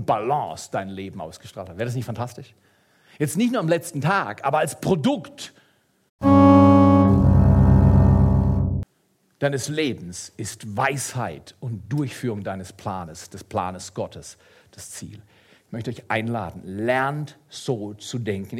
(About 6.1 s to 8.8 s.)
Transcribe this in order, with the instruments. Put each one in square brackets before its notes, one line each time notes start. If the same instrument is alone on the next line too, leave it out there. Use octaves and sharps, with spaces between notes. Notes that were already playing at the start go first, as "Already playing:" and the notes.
[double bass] G2 C#4
F#1 C2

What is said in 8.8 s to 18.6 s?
deines Lebens ist Weisheit und Durchführung deines Planes, des Planes Gottes, das Ziel. Ich möchte euch einladen, lernt so zu denken.